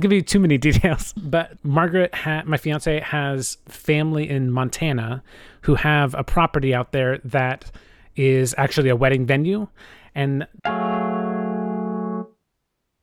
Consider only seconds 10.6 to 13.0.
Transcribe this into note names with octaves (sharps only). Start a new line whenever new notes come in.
F#3 A3 G#4 F5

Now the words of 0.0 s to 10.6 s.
give you too many details, but Margaret, ha- my fiance, has family in Montana who have a property out there that is actually a wedding venue, and